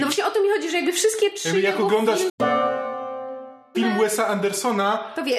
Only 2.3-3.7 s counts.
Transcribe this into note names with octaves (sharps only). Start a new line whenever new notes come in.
C4 C5 D5 F#5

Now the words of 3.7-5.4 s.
film Wesa Andersona, to, wiesz.